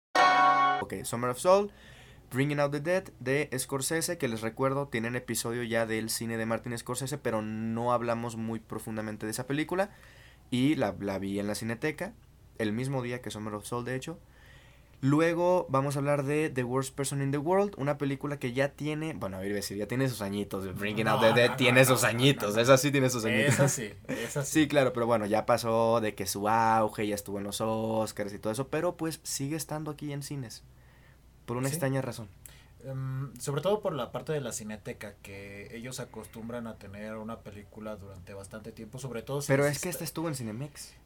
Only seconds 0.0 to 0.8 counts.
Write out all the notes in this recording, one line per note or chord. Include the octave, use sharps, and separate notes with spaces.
C#3 G3 F#4 F5 F#5 C#6